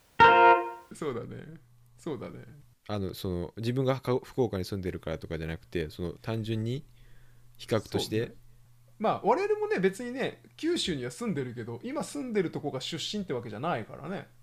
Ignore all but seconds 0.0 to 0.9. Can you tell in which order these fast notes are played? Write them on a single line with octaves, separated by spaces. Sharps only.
A#4 C5 F4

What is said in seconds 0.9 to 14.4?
そうだね。そうだね。あのその自分がか福岡に住んでるからとかじゃなくてその単純に比較として、ね。まあ我々もね別にね九州には住んでるけど今住んでるとこが出身ってわけじゃないからね。